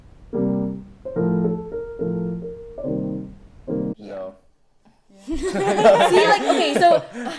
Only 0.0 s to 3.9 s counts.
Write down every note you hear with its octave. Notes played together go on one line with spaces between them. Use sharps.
C3 G3 A#3
C5
A2 F3 A3 A#4
A4
A#4
A2 F3 A3 A#4
A#4
D5
C3 D#3 G3 A#3 C5
C3 D#3 G3 A#3 C5